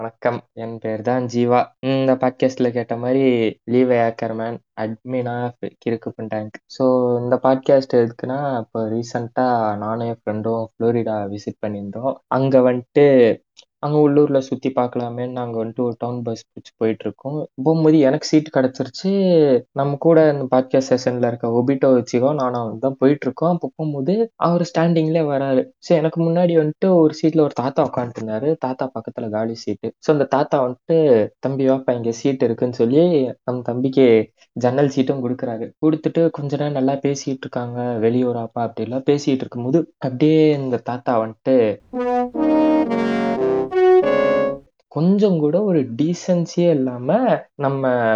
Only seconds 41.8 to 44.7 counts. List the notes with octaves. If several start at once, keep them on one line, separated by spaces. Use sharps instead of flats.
B3
G2 A#3 C#4 D#4
C#3 F#3 G#3 A#3
G2 C3 E3 G4
F#4
D2 C#3 G#3 C4 D4 C#5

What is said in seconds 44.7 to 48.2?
கொஞ்சம் கூட ஒரு டீசென்ஸியே இல்லாம நம்ம